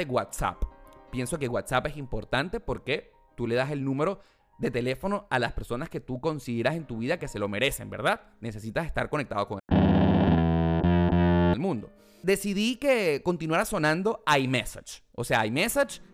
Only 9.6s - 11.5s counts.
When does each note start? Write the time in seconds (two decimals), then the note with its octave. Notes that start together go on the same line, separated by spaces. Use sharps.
9.71 E2 G2
10.27 E2
10.83 F2
11.12 F2